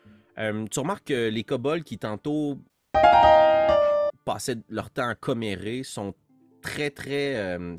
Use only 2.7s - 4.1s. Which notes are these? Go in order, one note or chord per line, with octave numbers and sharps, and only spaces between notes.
D#5 G5
F5 G#5
G5 A#5
D#5 G5
D5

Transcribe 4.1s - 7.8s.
passaient leur temps à commérer sont très, très euh,